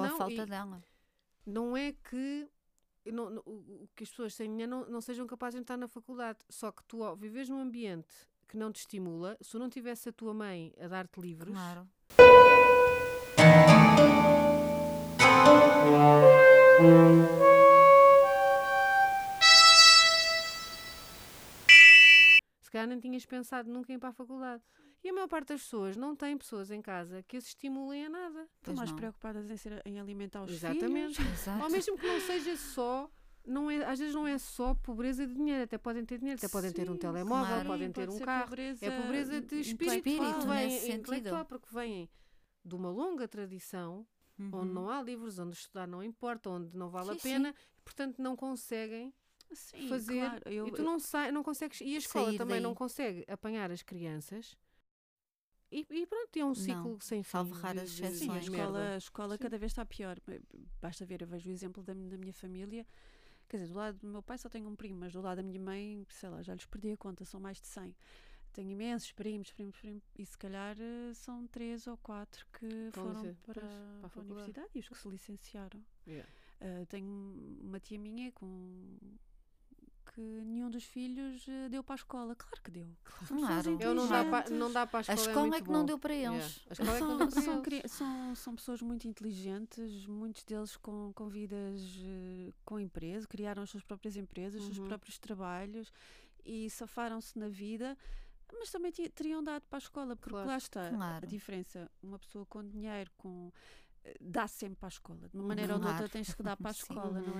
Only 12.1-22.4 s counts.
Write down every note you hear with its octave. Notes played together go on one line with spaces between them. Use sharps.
B4
E2 D#3 E4 F#5 A5
A3 G#4 D5
D4
C4 G#4 A4 B4 F#5 B5
D4
D3
C5
E3
C#5
G5
G5
E5
B6 D7 E7 F#7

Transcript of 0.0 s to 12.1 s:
Ou não, a falta e dela. não é que não- não- que as pessoas sem dinheiro não, não sejam capazes de entrar na faculdade. Só que tu, ao viveres num ambiente que não te estimula, se tu não tivesse a tua mãe a dar-te livros, Claro.